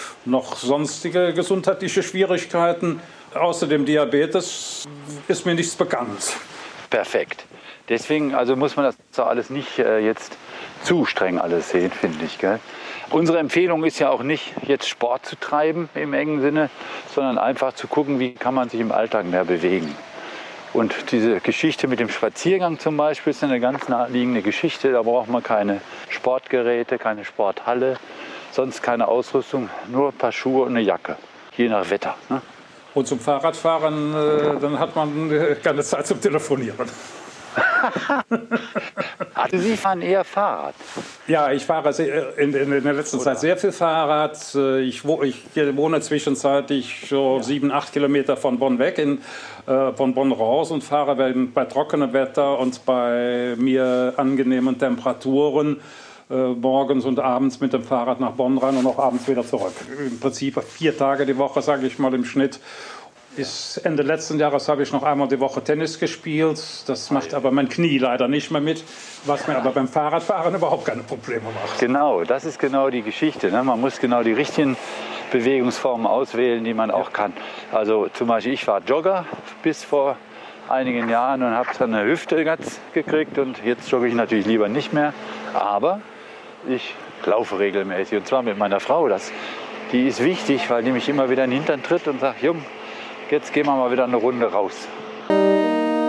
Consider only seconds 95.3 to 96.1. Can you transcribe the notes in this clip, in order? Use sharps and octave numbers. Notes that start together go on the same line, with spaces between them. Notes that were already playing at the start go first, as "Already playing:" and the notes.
Already playing: G3 D#4
A#3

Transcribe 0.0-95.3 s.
noch sonstige gesundheitliche Schwierigkeiten. Außerdem Diabetes ist mir nichts bekannt. Perfekt. Deswegen also muss man das so alles nicht äh, jetzt zu streng alles sehen, finde ich. Gell? Unsere Empfehlung ist ja auch nicht, jetzt Sport zu treiben im engen Sinne, sondern einfach zu gucken, wie kann man sich im Alltag mehr bewegen. Und diese Geschichte mit dem Spaziergang zum Beispiel ist eine ganz naheliegende Geschichte. Da braucht man keine Sportgeräte, keine Sporthalle, sonst keine Ausrüstung, nur ein paar Schuhe und eine Jacke, je nach Wetter. Ne? Und zum Fahrradfahren, äh, dann hat man äh, keine Zeit zum Telefonieren. also Sie fahren eher Fahrrad? Ja, ich fahre in, in, in der letzten Oder? Zeit sehr viel Fahrrad. Äh, ich, ich wohne zwischenzeitlich so ja. sieben, acht Kilometer von Bonn weg, in, äh, von Bonn raus und fahre bei, bei trockenem Wetter und bei mir angenehmen Temperaturen äh, morgens und abends mit dem Fahrrad nach Bonn rein und auch abends wieder zurück. Im Prinzip vier Tage die Woche, sage ich mal, im Schnitt. Bis Ende letzten Jahres habe ich noch einmal die Woche Tennis gespielt. Das macht aber mein Knie leider nicht mehr mit, was mir aber beim Fahrradfahren überhaupt keine Probleme macht. Genau, das ist genau die Geschichte. Ne? Man muss genau die richtigen Bewegungsformen auswählen, die man auch kann. Also zum Beispiel, ich war Jogger bis vor einigen Jahren und habe dann eine Hüfte ganz gekriegt und jetzt jogge ich natürlich lieber nicht mehr. Aber ich laufe regelmäßig und zwar mit meiner Frau. Das, die ist wichtig, weil die mich immer wieder in den Hintern tritt und sagt, Jung, jetzt gehen wir mal wieder eine Runde raus.